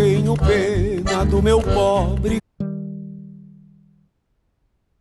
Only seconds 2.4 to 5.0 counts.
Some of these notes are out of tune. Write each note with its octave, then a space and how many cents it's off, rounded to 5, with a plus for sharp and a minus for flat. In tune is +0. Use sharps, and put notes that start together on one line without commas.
D#3 +0 G3 +0